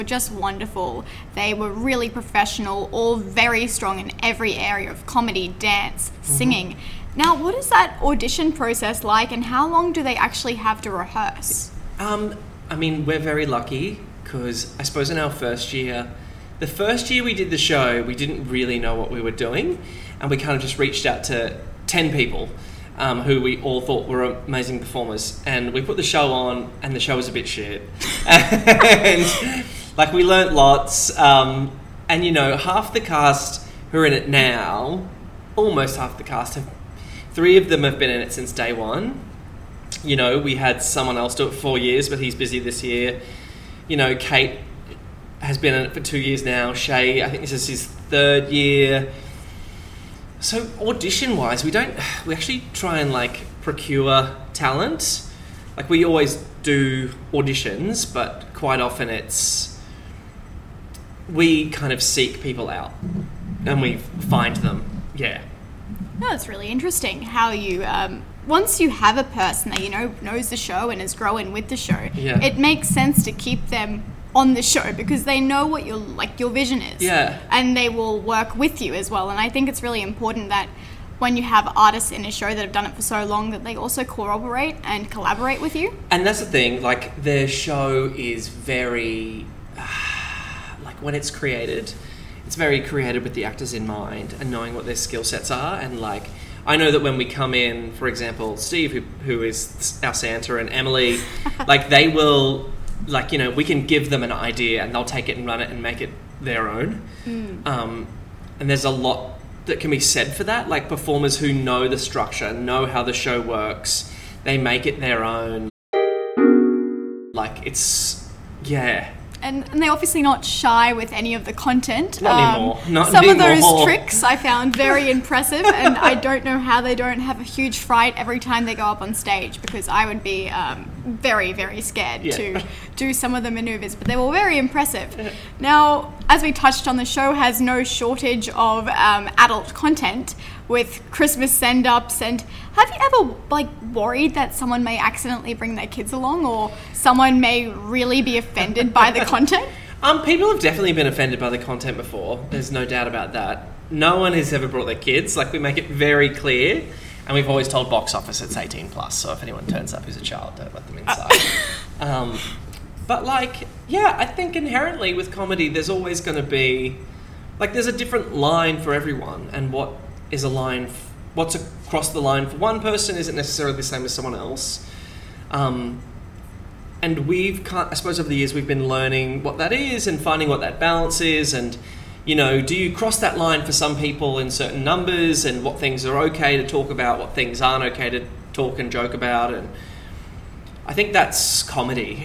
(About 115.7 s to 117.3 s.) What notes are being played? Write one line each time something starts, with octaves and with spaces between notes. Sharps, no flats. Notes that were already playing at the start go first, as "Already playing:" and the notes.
G4 G#4 A#4 D#5 G5
B3 C#4 D4 F#4 G#4 A#4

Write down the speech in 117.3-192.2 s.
Like it's, yeah, And, and they're obviously not shy with any of the content. Um, Not anymore. Not some of those tricks I found very impressive, and I don't know how they don't have a huge fright every time they go up on stage because I would be um, very, very scared Yeah. to do some of the maneuvers. But they were very impressive. Now, as we touched on, the show has no shortage of um, adult content with Christmas send ups. And have you ever like worried that someone may accidentally bring their kids along, or someone may really be offended by the content? Um, people have definitely been offended by the content before. There's no doubt about that. no one has ever brought their kids. Like we make it very clear, and we've always told box office it's eighteen plus. So if anyone turns up who's a child, don't let them inside. um, but like, yeah, I think inherently with comedy, there's always going to be like there's a different line for everyone, and what is a line, f- what's across the line for one person isn't necessarily the same as someone else. Um, and we've, I suppose, over the years, we've been learning what that is and finding what that balance is, and you know, do you cross that line for some people in certain numbers, and what things are okay to talk about, what things aren't okay to talk and joke about, and I think that's comedy.